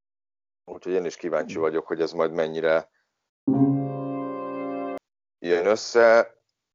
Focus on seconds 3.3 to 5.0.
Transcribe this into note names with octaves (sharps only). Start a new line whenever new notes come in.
C3
C#3 G3 C#4 F4 C5